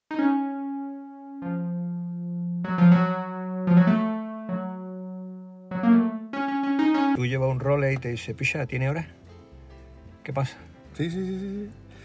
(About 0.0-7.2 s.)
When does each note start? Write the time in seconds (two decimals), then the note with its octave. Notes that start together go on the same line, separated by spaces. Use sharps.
0.11 D#4
0.19 C#4
1.42 F3
2.64 F#3
2.78 F3
2.91 F#3
3.67 F3
3.77 F#3
3.87 A3
4.49 F#3
5.71 F#3
5.83 A#3
5.92 A3
6.33 C#4
6.48 C#4
6.63 C#4
6.79 D#4
6.94 C#4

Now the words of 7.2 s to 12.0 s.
tú llevas un role y te dice, picha, ¿tiene hora? ¿Qué pasa? Sí, sí, sí, sí.